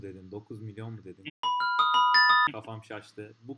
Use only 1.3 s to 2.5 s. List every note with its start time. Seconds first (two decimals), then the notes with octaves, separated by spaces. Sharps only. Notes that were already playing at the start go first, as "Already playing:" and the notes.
1.43 B5
1.60 F6
1.79 D#6
1.94 B5
2.14 A6
2.29 D#6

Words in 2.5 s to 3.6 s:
Hı. Kafam şaştı. Bu